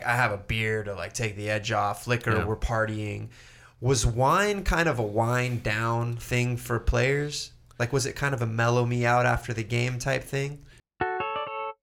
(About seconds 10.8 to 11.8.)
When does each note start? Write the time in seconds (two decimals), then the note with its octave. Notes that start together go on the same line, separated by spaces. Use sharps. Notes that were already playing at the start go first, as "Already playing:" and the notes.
11.01 F#4 A4
11.20 A4 C#5
11.36 D5
11.47 A4 C#5